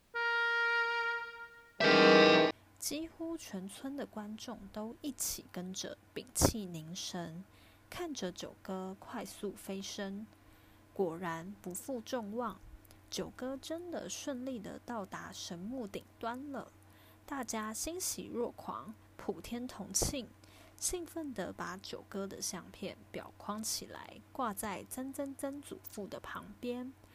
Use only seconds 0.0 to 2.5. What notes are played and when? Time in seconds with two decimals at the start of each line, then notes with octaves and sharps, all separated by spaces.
0.16 A#4
1.81 D#3 E3 G#3 G4 A#4 E5